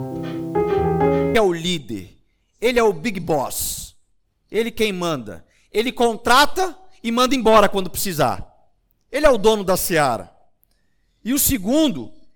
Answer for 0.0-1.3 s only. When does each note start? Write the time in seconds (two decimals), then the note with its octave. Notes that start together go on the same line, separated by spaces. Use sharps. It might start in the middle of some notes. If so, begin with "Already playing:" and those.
Already playing: C3
0.11 E3
0.33 E3
0.55 F3 G#4
0.70 G4
0.77 E2
0.84 G#4
1.00 C#4 G#4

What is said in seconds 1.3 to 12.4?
é o líder. Ele é o big boss. Ele quem manda. Ele contrata e manda embora quando precisar. Ele é o dono da seara. E o segundo